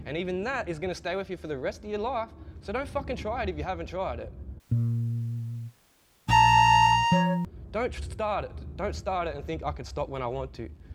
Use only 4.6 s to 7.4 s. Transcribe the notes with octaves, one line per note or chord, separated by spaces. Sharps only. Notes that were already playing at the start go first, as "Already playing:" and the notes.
A#2
A#1 A5 A#5
F3 C#5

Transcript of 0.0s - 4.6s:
And even that is gonna stay with you for the rest of your life. So don't fucking try it if you haven't tried it.